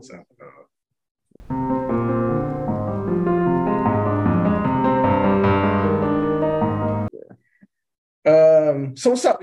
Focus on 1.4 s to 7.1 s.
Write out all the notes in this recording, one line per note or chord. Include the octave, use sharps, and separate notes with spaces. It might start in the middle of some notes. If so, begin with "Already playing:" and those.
C3
C4
A#2
C4
D3
C4
G#2
G3
F3
F4
C3
G#3
G#2
D4
F2
G#3
C3
C4
G2
G3
G2
G#3
D#3
D4
D#3
D#4
G#2
A#3